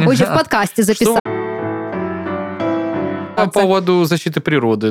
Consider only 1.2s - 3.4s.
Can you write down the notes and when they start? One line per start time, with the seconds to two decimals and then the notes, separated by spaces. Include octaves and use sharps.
1.25 A2 F#3 F#4 A4
1.58 A2 E3
1.92 F#2 F#3 E4 G4
2.26 G2 F#3 D4 F#4
2.60 A2 E3 C4 E4
2.93 G2 D3 F#3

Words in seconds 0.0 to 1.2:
Очень в подкасте записаться.